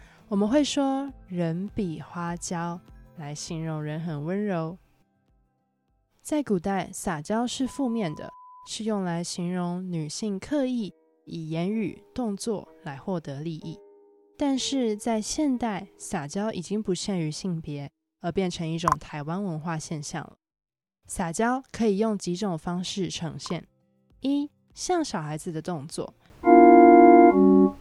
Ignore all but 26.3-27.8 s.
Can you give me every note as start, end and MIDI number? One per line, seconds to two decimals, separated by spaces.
26.45 27.29 59
26.45 27.29 62
26.45 27.29 64
26.45 27.29 65
26.45 27.29 70
26.45 27.29 77
27.32 27.65 55
27.32 27.65 61
27.32 27.65 66